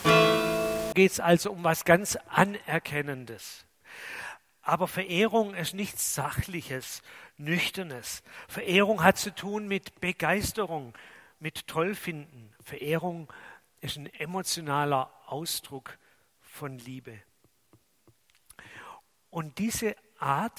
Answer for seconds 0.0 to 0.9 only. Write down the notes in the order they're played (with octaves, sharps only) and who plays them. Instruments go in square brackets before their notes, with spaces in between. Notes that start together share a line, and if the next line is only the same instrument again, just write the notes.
[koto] E3 A3 F4 E5